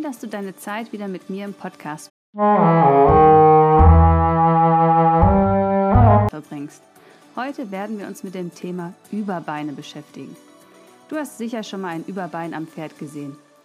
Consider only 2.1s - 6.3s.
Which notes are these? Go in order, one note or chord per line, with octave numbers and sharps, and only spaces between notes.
G#3
E3
C#3
G2 D#3
E2 E3
G2 G3
G#2 B3
A#3
G#3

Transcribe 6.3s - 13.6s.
verbringst. Heute werden wir uns mit dem Thema Überbeine beschäftigen. Du hast sicher schon mal ein Überbein am Pferd gesehen.